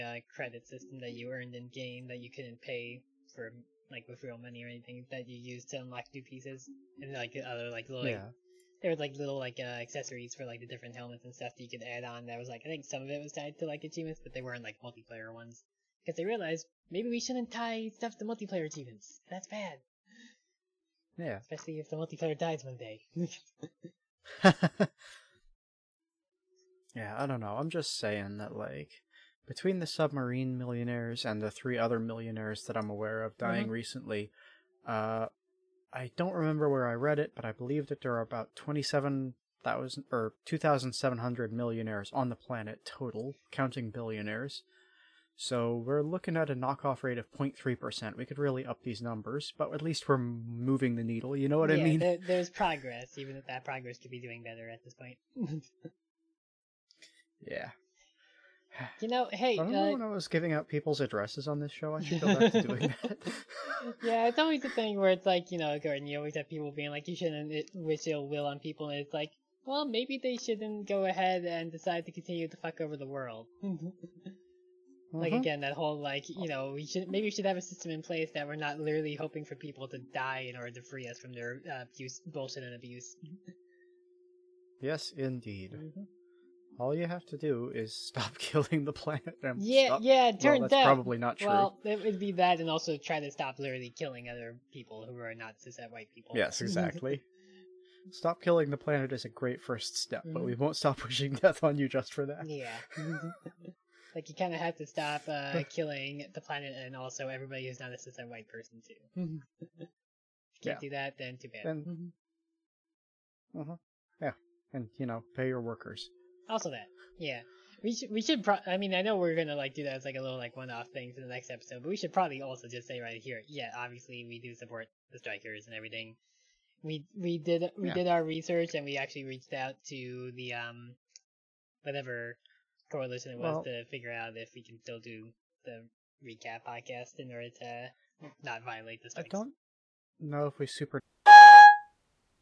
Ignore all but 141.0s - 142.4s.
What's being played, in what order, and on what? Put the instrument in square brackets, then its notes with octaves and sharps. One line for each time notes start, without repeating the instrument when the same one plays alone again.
[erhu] G#5